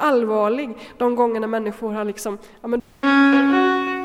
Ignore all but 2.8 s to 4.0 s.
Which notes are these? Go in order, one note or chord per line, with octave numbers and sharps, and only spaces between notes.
C#4
F#4